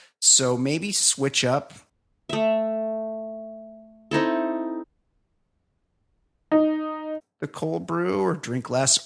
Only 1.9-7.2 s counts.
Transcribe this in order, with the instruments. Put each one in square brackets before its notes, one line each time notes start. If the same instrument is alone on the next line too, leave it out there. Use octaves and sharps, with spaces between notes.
[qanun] A3 E5
C4 D#4 E4 A4
[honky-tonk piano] D#4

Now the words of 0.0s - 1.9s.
So maybe switch up